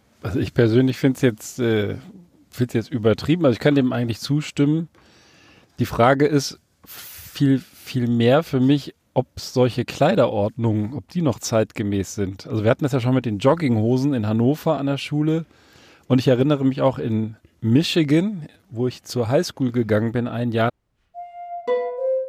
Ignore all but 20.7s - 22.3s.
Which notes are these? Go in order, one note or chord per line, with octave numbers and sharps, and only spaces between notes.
F5
B4 F5
C5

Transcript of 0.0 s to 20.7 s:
also ich persönlich finde es jetzt, äh, jetzt übertrieben, also ich kann dem eigentlich zustimmen. Die Frage ist viel, viel mehr für mich, ob solche Kleiderordnungen, ob die noch zeitgemäß sind. Also wir hatten das ja schon mit den Jogginghosen in Hannover an der Schule. Und ich erinnere mich auch in Michigan, wo ich zur Highschool gegangen bin, ein Jahr